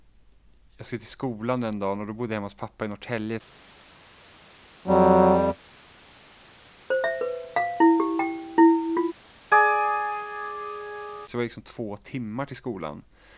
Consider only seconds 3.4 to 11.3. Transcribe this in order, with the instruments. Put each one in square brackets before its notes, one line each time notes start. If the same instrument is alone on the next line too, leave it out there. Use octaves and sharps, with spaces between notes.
[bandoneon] F2 G3 [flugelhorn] F#3
[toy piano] C5
E5
B4
F5
E4
G4
G5
E4
F4
[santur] G#4 D5 G#5